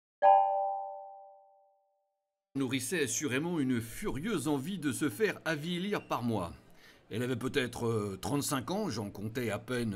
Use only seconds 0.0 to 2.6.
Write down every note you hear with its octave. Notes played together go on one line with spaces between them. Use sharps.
D5 G5 A5 B5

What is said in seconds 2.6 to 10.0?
nourrissait assurément une furieuse envie de se faire avilir par moi. Elle avait peut-être 35 ans, j'en comptais à peine